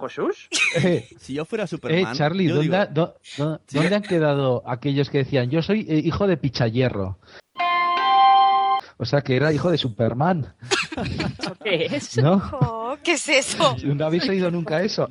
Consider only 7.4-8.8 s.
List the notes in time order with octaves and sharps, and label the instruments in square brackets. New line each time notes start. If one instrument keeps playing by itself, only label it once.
[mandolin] F4 [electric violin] C6
[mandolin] G4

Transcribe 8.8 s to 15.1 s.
O sea, que era hijo de Superman. ¿Qué es? ¿No? Oh, ¿Qué es eso? ¿No habéis oído nunca eso?